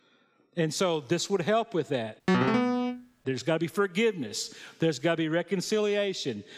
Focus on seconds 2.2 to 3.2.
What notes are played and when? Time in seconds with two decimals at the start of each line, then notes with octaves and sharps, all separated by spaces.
2.28 F#3
2.34 B2
2.41 C3
2.47 A3
2.54 B3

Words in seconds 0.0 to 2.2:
And so this would help with that.